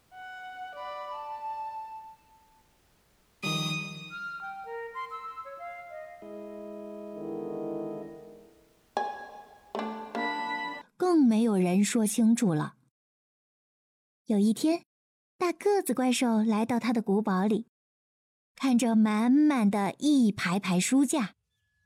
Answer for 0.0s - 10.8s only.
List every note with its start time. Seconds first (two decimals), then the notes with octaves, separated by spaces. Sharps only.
0.14 F#5
0.75 D5 B5
1.15 A5
3.43 D#3 F3 G3 D#6
4.11 F6
4.42 G5
4.65 A#4
4.94 C6
5.11 E6
5.45 C#5
5.58 F5
5.90 D#5
6.22 G#3 E4 D#5
7.15 E2 D3 D#3
8.97 G#5
9.75 A3 D4
10.15 A#3 D4 B5